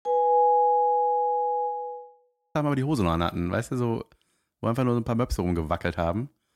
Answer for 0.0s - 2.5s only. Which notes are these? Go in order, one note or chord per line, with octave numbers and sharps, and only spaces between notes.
B4 G#5